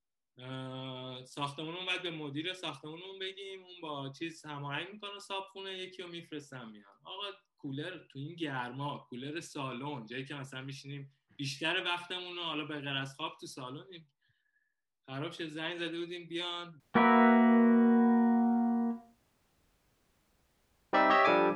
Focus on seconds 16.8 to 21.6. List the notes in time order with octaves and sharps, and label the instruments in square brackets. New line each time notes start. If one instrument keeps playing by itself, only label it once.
[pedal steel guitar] A#3 F#4 A#4 B4 E5
[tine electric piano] G3 C4 D#4 G4 D5 E5
G4 C#5 D#5 E5
F3 G3 D4 A4 G#5 D6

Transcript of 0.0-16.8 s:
اه، ساختمونمون باید به مدیر ساختمونمون بگیم. اون با چیز هماهنگ می‌کنه صابخونه یکی رو میفرستم میان آقا کولر تو این گرما کولر سالن جایی که مثلا میشینیم بیشتر وقتمون رو حالا به غیر از خواب تو سالونیم خراب شد زنگ زده بودیم بیان.